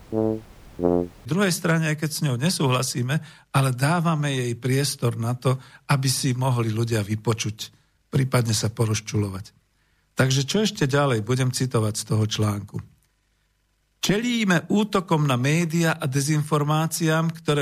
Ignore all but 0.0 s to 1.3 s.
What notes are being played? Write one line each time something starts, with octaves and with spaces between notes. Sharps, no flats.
A2
F2